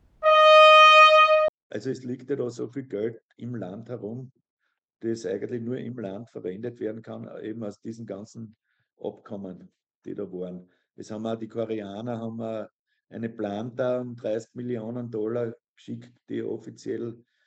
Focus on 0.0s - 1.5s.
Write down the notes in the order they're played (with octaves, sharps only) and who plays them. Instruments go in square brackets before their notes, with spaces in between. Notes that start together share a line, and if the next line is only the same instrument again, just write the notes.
[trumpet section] D#5